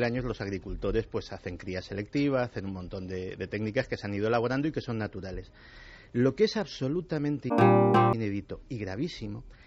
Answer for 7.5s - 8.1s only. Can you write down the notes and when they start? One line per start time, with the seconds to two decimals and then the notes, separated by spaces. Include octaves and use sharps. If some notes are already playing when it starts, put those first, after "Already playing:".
Already playing: A#3 C4 D4
7.58 A#2 G3
7.94 A#2 G3 C4